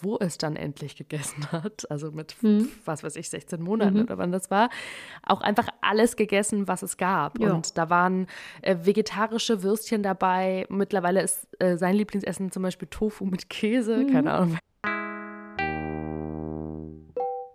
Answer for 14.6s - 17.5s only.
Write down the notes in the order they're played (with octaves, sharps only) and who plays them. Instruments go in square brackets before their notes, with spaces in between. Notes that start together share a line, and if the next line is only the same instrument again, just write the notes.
[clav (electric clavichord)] G#3 E4
[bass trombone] D#2 [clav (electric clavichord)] G4 [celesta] G5
[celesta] B4 G5